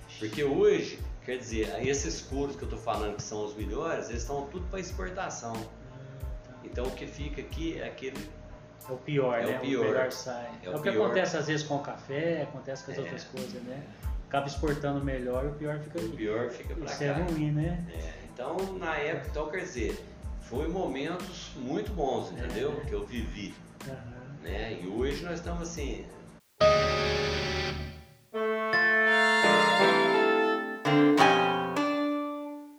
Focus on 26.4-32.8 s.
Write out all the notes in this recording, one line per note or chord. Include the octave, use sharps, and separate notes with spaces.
D#1 D2 F#3 G3 G#4 D#5
A3
F4 E5 A6
F5 A#5
A#2 D3 F3 G#3 D4
E3 G3 A3 C4
E4 F4 A4
D3 A#3 C4
F2 B2 C#4 G4 G#5
D4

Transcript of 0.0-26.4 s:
Porque hoje, quer dizer, esses couros que eu tô falando que são os melhores, eles estão tudo para exportação. Então o que fica aqui é aquele. É o pior, É o né? pior. melhor sai. É É, o o que pior. acontece às vezes com o café, acontece com as É. outras coisas, né? Acaba exportando melhor e o pior fica O pior fica para Isso cá. é ruim, né? É, então, na época, então quer dizer, foi momentos muito bons, entendeu? É. Que eu vivi. Aham. né? E hoje nós estamos assim,